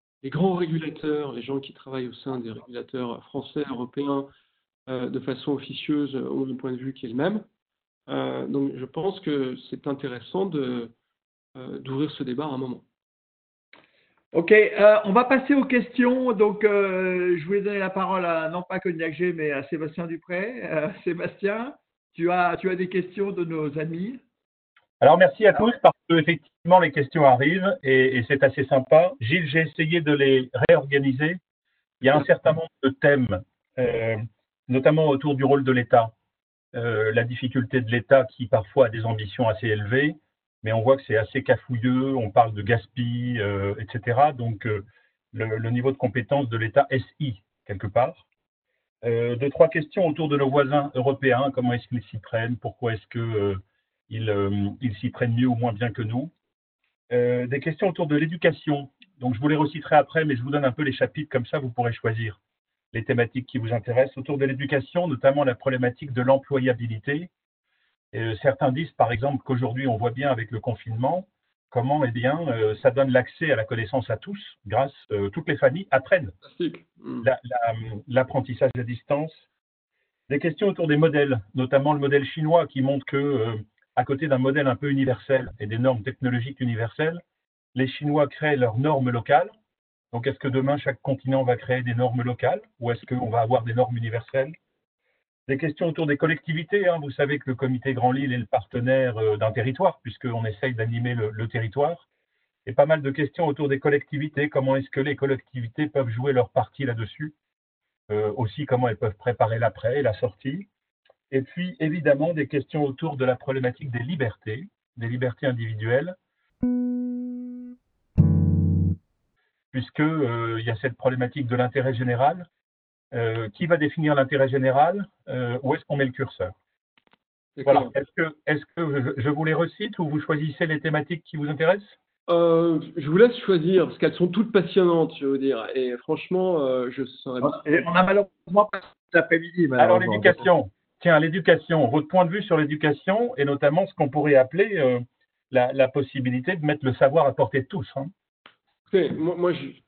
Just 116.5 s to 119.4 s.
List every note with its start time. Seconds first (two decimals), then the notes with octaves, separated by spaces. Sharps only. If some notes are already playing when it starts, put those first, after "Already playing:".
116.63 B3
118.18 F#2 D3 E3 A3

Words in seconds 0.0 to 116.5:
les grands régulateurs, les gens qui travaillent au sein des régulateurs français, européens, de façon officieuse, ont un point de vue qui est le même. donc je pense que c'est intéressant d'ouvrir ce débat à un moment. Ok, euh, on va passer aux questions. Donc, euh, je voulais donner la parole à non pas Cognac G, mais à Sébastien Dupré. Euh, Sébastien, tu as, tu as des questions de nos amis? Alors, merci à tous parce que effectivement les questions arrivent et, c'est assez sympa. Gilles, j'ai essayé de les réorganiser. Il y a un certain nombre de thèmes, notamment autour du rôle de l'État, la difficulté de l'État qui parfois a des ambitions assez élevées mais on voit que c'est assez cafouilleux, on parle de gaspille, euh, etc. Donc, euh, le, niveau de compétence de l'État SI, quelque part. Euh, deux, trois questions autour de nos voisins européens. Comment est-ce qu'ils s'y prennent? Pourquoi est-ce qu'ils euh, s'y prennent mieux ou moins bien que nous? Des questions autour de l'éducation. Donc, je vous les reciterai après, mais je vous donne un peu les chapitres, comme ça, vous pourrez choisir les thématiques qui vous intéressent. Autour de l'éducation, notamment la problématique de l'employabilité euh, certains disent, par exemple, qu'aujourd'hui, on voit bien avec le confinement comment eh bien, euh, ça donne l'accès à la connaissance à tous, grâce euh, toutes les familles apprennent mm. l'apprentissage à distance. Des questions autour des modèles, notamment le modèle chinois qui montre que, à côté d'un modèle un peu universel et des normes technologiques universelles, les Chinois créent leurs normes locales. Donc, est-ce que demain, chaque continent va créer des normes locales ou est-ce qu'on va avoir des normes universelles des questions autour des collectivités. Hein. Vous savez que le comité Grand Lille est le partenaire euh, d'un territoire, puisqu'on essaye d'animer le, territoire. Et pas mal de questions autour des collectivités. Comment est-ce que les collectivités peuvent jouer leur partie là-dessus? Euh, Aussi, comment elles peuvent préparer l'après et la sortie. Et puis, évidemment, des questions autour de la problématique des libertés, des libertés individuelles,